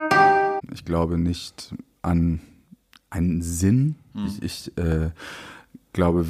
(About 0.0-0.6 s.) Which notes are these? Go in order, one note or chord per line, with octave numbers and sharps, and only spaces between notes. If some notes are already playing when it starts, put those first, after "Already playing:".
Already playing: D#4
G4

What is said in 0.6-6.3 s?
ich glaube nicht an einen Sinn. Hm. Ich, ich äh, glaube,